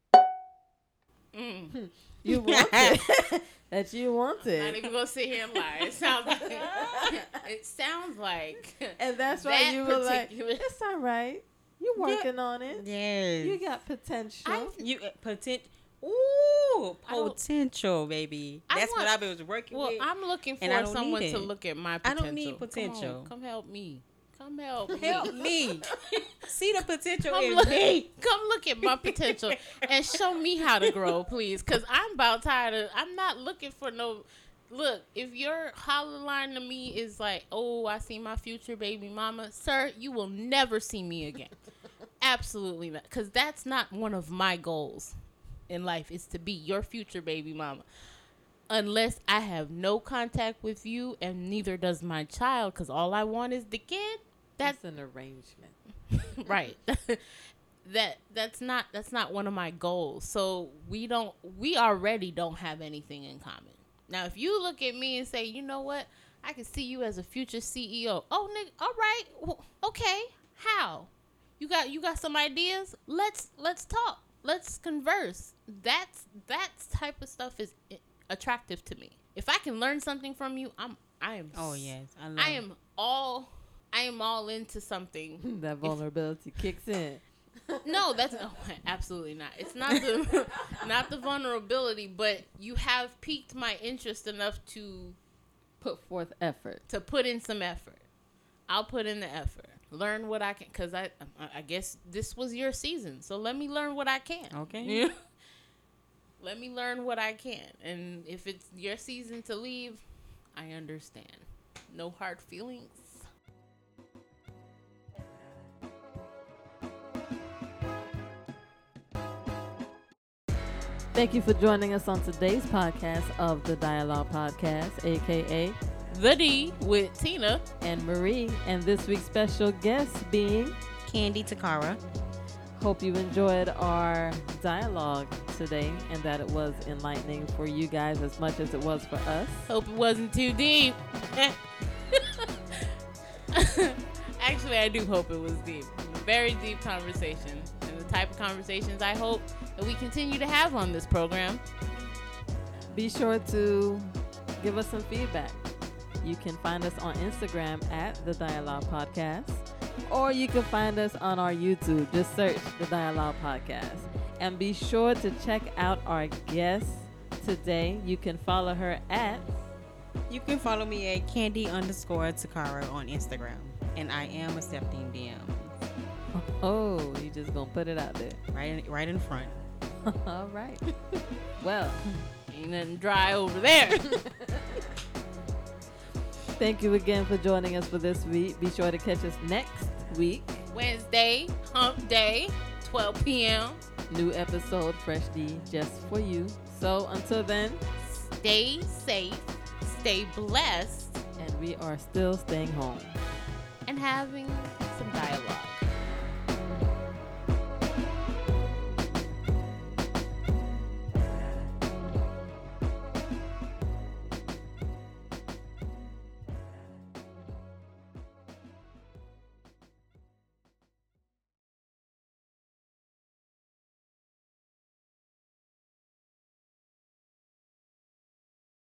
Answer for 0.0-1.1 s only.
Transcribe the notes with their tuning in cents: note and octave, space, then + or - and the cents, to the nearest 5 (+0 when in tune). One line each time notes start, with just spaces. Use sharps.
F#5 +15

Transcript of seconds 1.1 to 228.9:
mm. you wanted. that you not wanted. even gonna sit here and lie. It sounds like it sounds like And that's why that you were like, it's all right. You're working on it. Yes. You got potential. I've- you uh, potential. Ooh, I don't- potential, baby. I That's what want- I was working Well, with. Well, I'm looking for and I don't someone to look at my I don't need Come on, potential. Come, help me. Come help me. Help me. See the potential Come in look, me. come look at my potential and show me how to grow, please. Cause I'm about tired of. I'm not looking for no. Look, if your holler line to me is like, "Oh, I see my future baby mama," sir, you will never see me again. Absolutely not, cause that's not one of my goals in life. Is to be your future baby mama. Unless I have no contact with you, and neither does my child, cause all I want is the kid. That's That's an arrangement. right. That that's not that's not one of my goals. So we don't we already don't have anything in common. Now if you look at me and say you know what? I can see you as a future ceo oh nigga all right. W- okay. How? You got you got some ideas? Let's let's talk. Let's converse. That's that type of stuff is attractive to me. If i can learn something from you i'm i am Oh yes, I i am all i am all into something that vulnerability kicks in. no, that's oh, absolutely not. It's not the not the vulnerability, but you have piqued my interest enough to Put forth effort. to put in some effort. I'll put in the effort. Learn what I can, cause I I guess this was your season, so let me learn what I can. Okay. Yeah. let me learn what I can, and if it's your season to leave, I understand. No hard feelings. Thank you for joining us on today's podcast of the Dialogue Podcast, aka The D with Tina. and Marie, and this week's special guest being. Candi Tacara. Hope you enjoyed our dialogue today and that it was enlightening for you guys as much as it was for us. Hope it wasn't too deep. Actually, I do hope it was deep. Very deep conversation. And the type of conversations I hope that we continue to have on this program. Be sure to give us some feedback. You can find us on Instagram at the Dialogue Podcast, or you can find us on our YouTube. Just search the Dialogue Podcast. And be sure to check out our guest today. You can follow her at You can follow me at candi underscore Tacara on Instagram. And I am accepting DMs. Oh, you just gonna put it out there. Right in, right in front. All right. well, Ain't nothing dry over there. thank you again for joining us for this week. Be sure to catch us next week. Wednesday, hump day, 12 p.m. New episode, Fresh D, just for you. So until then, Stay safe, stay blessed, and we are still staying home. and having some dialogue.